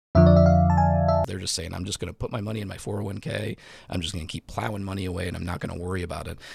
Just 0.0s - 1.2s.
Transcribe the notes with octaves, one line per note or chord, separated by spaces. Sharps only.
F2 D3 F3 E5
D5
E5
F5
A5
G#5
E5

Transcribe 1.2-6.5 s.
They're just saying, I'm just going to put my money in my 401k. I'm just going to keep plowing money away and I'm not going to worry about it.